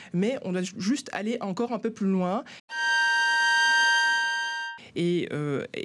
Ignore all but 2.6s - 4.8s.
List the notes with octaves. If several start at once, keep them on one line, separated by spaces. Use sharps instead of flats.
A#5 G6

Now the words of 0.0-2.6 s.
mais on doit juste aller encore un peu plus loin